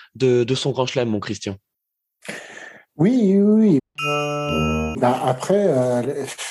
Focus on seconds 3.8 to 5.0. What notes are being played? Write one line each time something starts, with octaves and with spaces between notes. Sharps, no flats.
D3 E6 D#7 F7
D#2 F7